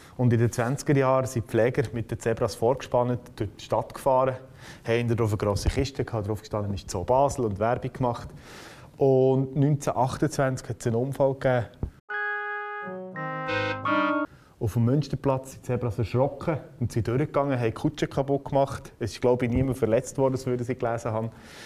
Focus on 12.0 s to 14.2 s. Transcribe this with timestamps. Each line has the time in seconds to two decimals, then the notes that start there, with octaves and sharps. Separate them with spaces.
12.10 G#4 F#6 G#6
12.83 F#3
13.16 D#3 C4 A#6
13.47 G#1 D#4 B4 C5
13.85 G3 D4 D#4 C#6 D#6 F6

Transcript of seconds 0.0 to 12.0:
Und in den 20er Jahren sind die Pfleger mit den Zebras vorgespannt durch die Stadt gefahren, haben darauf eine grosse Kiste gehabt, drauf gestanden ist Zoo Basel und Werbung gemacht. Und 1928 hat es einen Unfall gegeben.